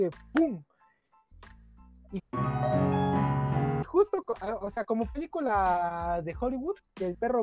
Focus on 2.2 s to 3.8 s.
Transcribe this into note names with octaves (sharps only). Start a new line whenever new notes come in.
C#2 B2 C#6
D#6
F#5
D#5
F#2 C#3 F#5
G#5
C#2 B2 B5
D#2 C#3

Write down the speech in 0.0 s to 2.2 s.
de ¡pum! Y